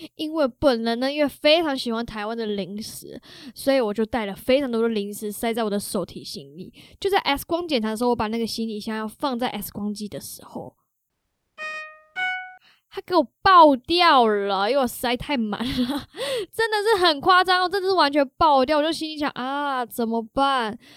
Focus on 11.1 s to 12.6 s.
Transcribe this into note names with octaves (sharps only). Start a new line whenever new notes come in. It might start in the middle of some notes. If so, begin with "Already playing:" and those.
D#5
F#5